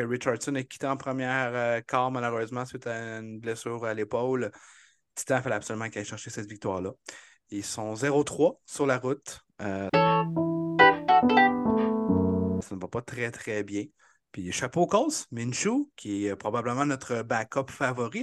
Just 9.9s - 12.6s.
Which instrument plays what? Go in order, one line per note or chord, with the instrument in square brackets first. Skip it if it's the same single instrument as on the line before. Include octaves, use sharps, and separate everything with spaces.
[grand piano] E3 [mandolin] A4 C#5
[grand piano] E4
[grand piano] D4 [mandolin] G4 B4
[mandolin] F#4 A4
[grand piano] B3
[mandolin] A4
G4
[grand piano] A3
F#2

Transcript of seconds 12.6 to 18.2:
ça ne va pas très, très bien. Puis chapeau Colts, Minshew, qui est probablement notre backup favori,